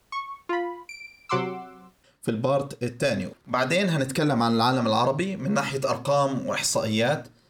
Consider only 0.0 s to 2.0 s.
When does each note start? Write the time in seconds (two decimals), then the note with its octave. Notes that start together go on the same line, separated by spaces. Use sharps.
0.12 C#6
0.49 F4 B5
0.89 D7
1.29 C3 F#3 F#5 C6 D6 E6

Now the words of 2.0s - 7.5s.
في البارت الثاني. بعدين هنتكلم عن العالم العربي من ناحية أرقام وإحصائيات.